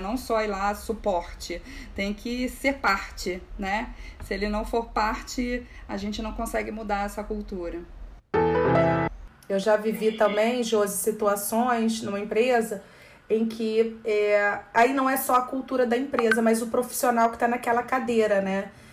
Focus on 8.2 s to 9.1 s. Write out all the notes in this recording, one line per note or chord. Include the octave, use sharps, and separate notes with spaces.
E2 A4
B4
C3 E3
E5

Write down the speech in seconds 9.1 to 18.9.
Eu já vivi também, Josi, situações numa empresa em que é, aí não é só a cultura da empresa, mas o profissional que está naquela cadeira, né?